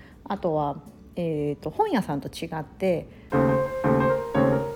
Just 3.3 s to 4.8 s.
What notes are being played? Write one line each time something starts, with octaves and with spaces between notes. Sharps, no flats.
D#2 C#3 A3 C5
C5
C5
D#2 C#3 A3 C5
C5
A#4
D#2 C#3 A3 C4 C#5
A#4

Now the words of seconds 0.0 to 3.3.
あとは、えーと本屋さんと違って